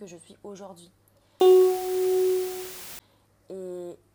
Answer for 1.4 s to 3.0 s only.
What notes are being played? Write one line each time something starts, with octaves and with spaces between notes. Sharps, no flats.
F#4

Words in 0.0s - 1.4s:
je suis aujourd'hui.